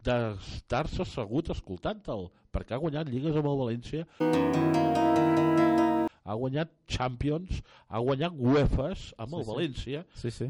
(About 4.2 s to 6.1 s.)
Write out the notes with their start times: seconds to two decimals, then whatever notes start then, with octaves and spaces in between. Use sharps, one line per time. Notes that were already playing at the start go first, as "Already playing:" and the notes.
Already playing: E3 B3 D#4 F#4
4.33 F#2
4.53 D#3 E4
4.74 A#3
4.95 D#4 E4
5.16 D#3
5.37 D#3
5.57 A#3
5.78 D#4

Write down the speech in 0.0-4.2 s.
d'estar-se assegut escoltant-te'l perquè ha guanyat lligues amb el València